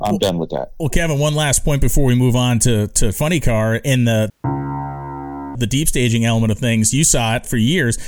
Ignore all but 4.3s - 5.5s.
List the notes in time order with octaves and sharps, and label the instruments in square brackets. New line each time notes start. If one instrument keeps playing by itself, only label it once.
[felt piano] C#2